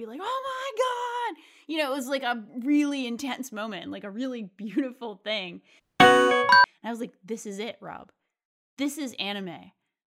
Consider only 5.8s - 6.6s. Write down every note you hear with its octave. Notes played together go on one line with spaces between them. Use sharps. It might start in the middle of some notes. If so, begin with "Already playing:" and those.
B3 C#4 F#4 F#5
C#5
B5 G6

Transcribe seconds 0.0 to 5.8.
be like oh my god! You know it was like a really intense moment like a really beautiful thing.